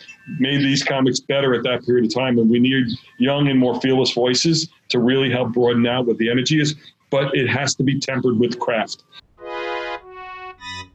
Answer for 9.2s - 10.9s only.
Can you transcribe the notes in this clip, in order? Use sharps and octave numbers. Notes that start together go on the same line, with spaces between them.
F4 G#4 B4 D#5
F#4
F#2 B5 D#6 A6 A#6